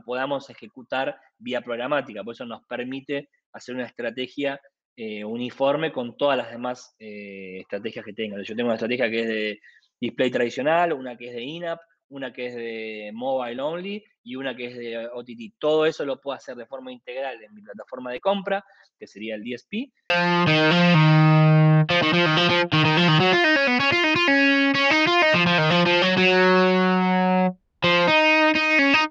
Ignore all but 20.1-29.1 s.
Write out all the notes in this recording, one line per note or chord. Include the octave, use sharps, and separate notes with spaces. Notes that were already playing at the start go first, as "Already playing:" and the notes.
Already playing: F3
D#3
F3
D#3
F3
D#3
F3
D#3
F3
F3
D#3
D#3
F3
D#3
F#3
F4
D#4
C#4
B3
C#4
F4
D#4
F4
C#4
C#4
D#4
F4
D#4
F3
F3
D#3
F3
F3
F#3
F#3
F3
D#4
D#4
C#4
D#4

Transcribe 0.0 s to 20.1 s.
podamos ejecutar vía programática, por eso nos permite hacer una estrategia eh, uniforme con todas las demás estrategias que tengan. Yo tengo una estrategia que es de display tradicional, una que es de in-app, una que es de mobile only y una que es de OTT. Todo eso lo puedo hacer de forma integral en mi plataforma de compra, que sería el DSP,